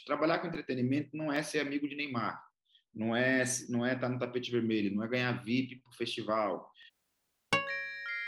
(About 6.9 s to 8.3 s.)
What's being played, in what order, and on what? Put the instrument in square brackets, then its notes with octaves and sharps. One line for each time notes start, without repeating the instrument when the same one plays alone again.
[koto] C#5
[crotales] G#6 A#6 D7
F6 C7